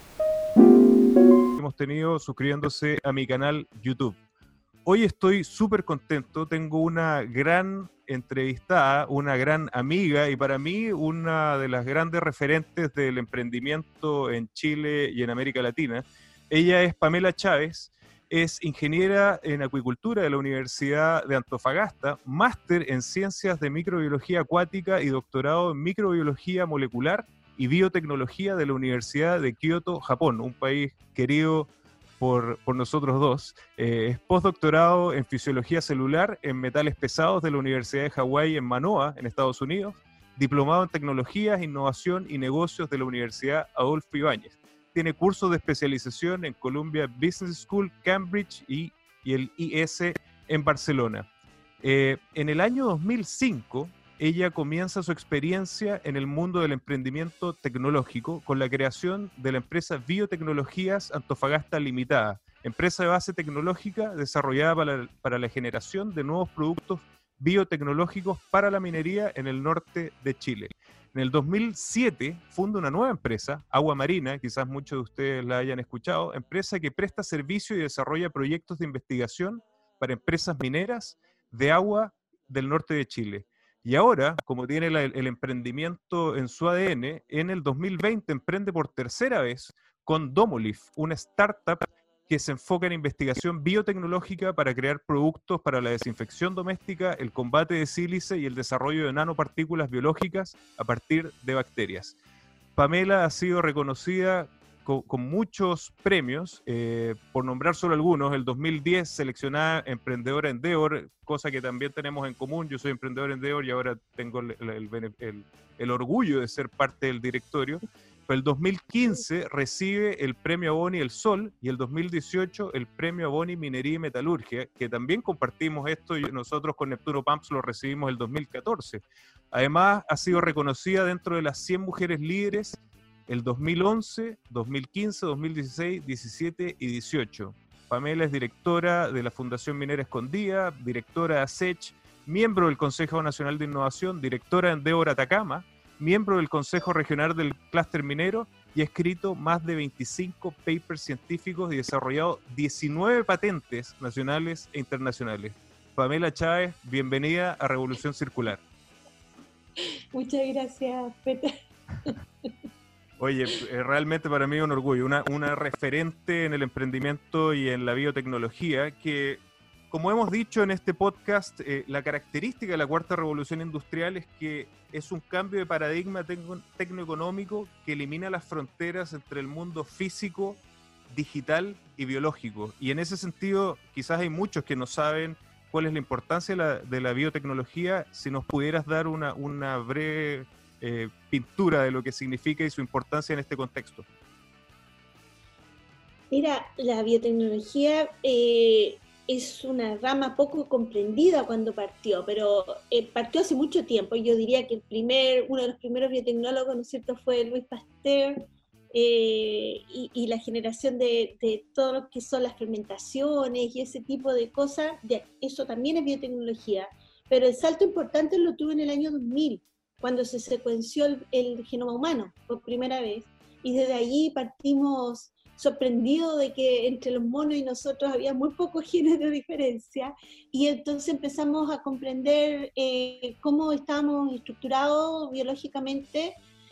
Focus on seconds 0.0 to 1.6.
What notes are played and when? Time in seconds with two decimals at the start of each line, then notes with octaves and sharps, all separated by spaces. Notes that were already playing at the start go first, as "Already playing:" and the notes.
0.20 D#5
0.56 A3 B3 C#4 F4 G4
1.16 B3 F4 F#4 C#5
1.31 C6